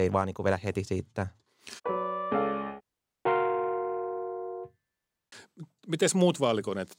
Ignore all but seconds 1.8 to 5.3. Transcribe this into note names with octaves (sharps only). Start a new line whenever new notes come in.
F#3 B4 D5
C#2 A4 F5
F#4 A#4 F5 C6